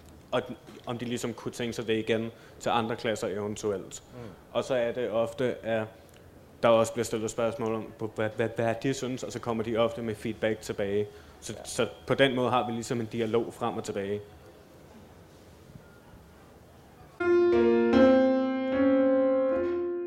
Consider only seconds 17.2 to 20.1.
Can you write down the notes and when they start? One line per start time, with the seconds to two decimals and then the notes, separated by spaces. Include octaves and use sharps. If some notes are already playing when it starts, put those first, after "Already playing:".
Already playing: F4
17.52 A#3
17.93 C4
18.72 C#4
19.51 F4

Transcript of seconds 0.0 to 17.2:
og om de ligesom kunne tænke sig det igen til andre klasser eventuelt. Mm. Og så er det ofte, at der også bliver stillet spørgsmål om, hvad, hvad, hvad de synes, og så kommer de ofte med feedback tilbage. Så, ja. så på den måde har vi ligesom en dialog frem og tilbage.